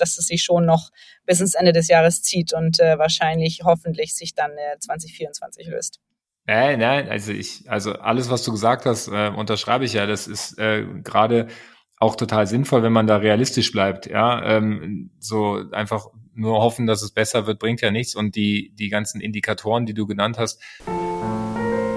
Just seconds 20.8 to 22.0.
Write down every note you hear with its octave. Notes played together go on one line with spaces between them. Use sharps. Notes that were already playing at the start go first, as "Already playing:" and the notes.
F3 A4
A2
A2 A#4
C5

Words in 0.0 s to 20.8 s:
dass es sich schon noch bis ins Ende des Jahres zieht und äh, wahrscheinlich hoffentlich sich dann äh, 2024 löst. Nein, nein, also ich, also alles, was du gesagt hast, äh, unterschreibe ich ja. Das ist äh, gerade auch total sinnvoll, wenn man da realistisch bleibt. Ja, ähm, so einfach nur hoffen, dass es besser wird, bringt ja nichts. Und die die ganzen Indikatoren, die du genannt hast,